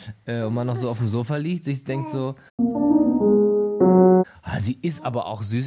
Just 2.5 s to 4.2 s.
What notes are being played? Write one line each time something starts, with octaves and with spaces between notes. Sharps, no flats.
A#3
D4
D#4
B3
G#3
F#3